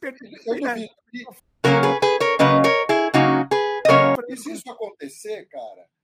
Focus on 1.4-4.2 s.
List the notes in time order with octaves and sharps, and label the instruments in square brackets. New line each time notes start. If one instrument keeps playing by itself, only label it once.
[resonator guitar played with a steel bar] C#3 F#3 A#3 C#4 F#4 A#4
G#4 B4
G#4 B4
A#4 C#5
C#3 F#3 A#3 C#4 B4 D#5
A#4 C#5
E4 G#4
C#3 F#3 A#3 C#4 D#4 F#4
G#4 B4
D#5
C#3 F#3 A#3 C#4 A#4 C#5